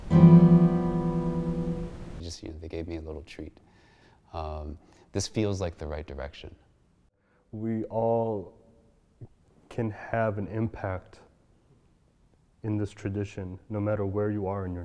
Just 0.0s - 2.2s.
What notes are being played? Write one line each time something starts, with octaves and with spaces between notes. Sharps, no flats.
E3 F3 G3 B3